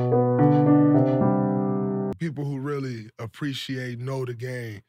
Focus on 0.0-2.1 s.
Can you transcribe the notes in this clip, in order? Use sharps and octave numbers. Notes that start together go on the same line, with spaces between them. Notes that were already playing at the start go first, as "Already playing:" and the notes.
Already playing: B2
B3
D3
D4
C3
G3